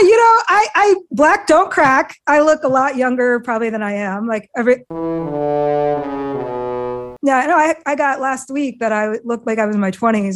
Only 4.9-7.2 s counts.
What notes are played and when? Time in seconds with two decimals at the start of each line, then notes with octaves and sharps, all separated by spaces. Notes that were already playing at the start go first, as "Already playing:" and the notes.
Already playing: E3
5.21 D3
5.97 C#3
6.35 B2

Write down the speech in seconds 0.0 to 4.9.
you know, I, I black don't crack. I look a lot younger probably than I am. Like every